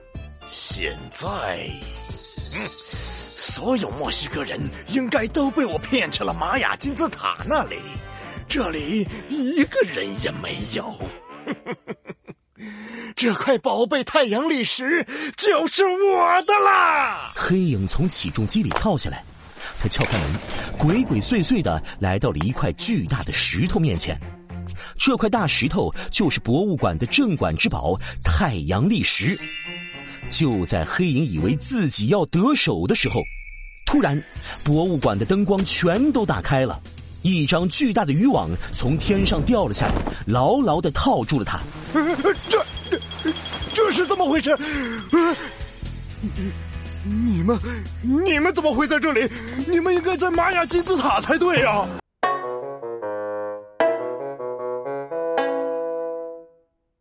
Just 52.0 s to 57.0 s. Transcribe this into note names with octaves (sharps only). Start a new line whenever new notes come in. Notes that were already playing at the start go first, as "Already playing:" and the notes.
C#3 F#4
B2
C#3
A#2
G#2
A#2 E4
B2
C#3
B2
B2
C#3
E3
C#4